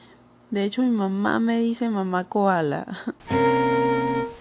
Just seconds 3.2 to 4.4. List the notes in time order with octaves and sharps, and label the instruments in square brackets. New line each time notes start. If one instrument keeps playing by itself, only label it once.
[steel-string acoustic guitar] C3 A#3 C#4 [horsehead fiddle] A#4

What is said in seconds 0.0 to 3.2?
De hecho, mi mamá me dice mamá koala